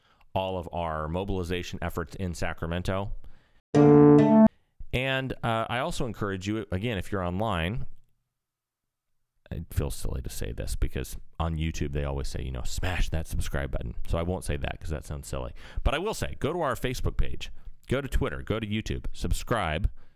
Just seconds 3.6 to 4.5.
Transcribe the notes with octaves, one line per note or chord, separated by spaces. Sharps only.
D3 A#3
A3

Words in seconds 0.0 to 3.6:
all of our mobilization efforts in Sacramento.